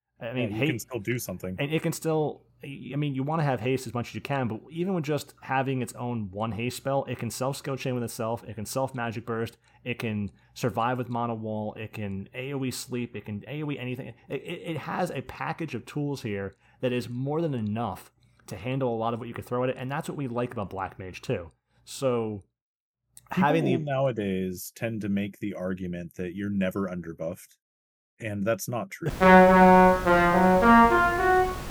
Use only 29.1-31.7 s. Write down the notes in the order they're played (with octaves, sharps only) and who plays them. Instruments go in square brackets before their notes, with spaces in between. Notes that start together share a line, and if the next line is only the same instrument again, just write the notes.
[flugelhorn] F#3
F#3
F3
F#3
A#3
F4
F#4